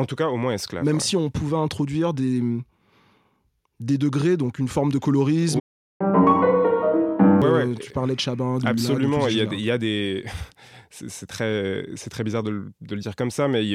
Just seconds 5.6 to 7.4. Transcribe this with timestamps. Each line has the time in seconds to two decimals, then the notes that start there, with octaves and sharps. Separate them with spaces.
6.00 G3
6.14 F#2
6.27 C#6
6.42 B4
6.64 A#4
6.82 D#5
6.93 E4
7.19 G2